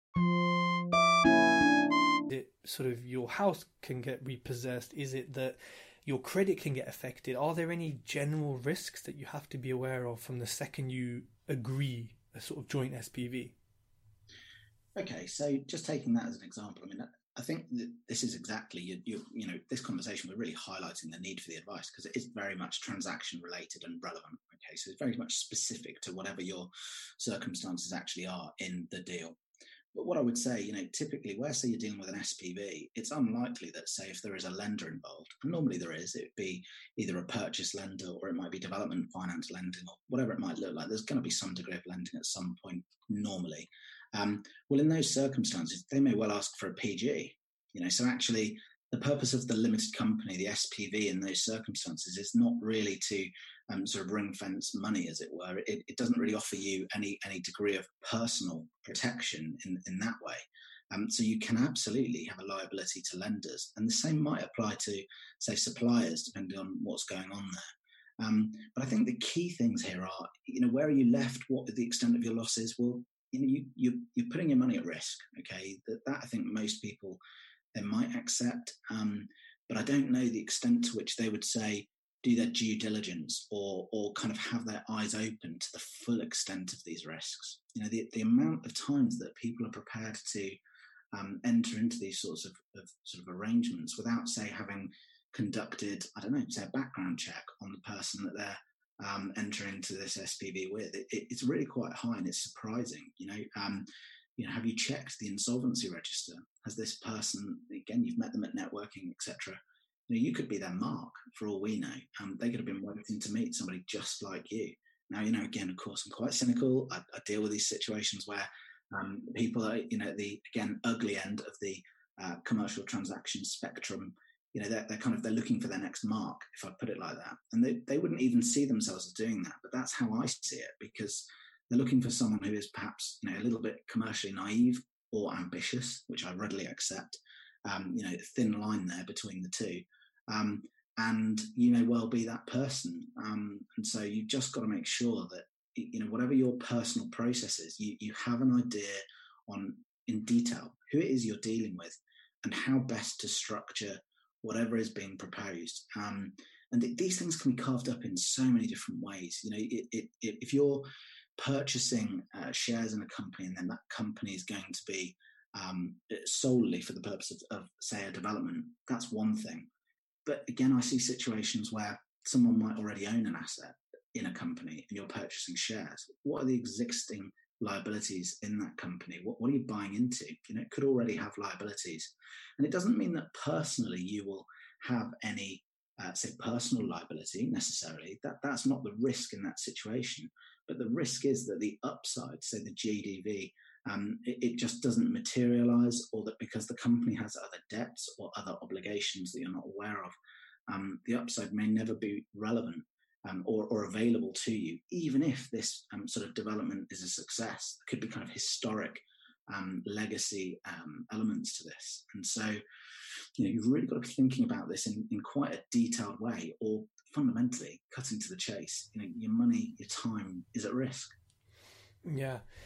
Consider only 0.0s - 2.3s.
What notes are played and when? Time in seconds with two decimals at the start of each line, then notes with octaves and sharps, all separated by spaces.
0.16 F3 C6
0.93 E5 D6
1.25 A#3 C#4 E4 G#5
1.61 D4
1.91 C6